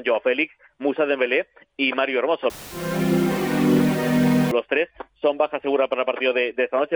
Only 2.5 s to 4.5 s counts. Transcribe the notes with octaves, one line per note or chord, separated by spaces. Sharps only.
E3 G3 C4 F4
D#3 G3 B3 D4 F#4
D#3 G3 B3 D#4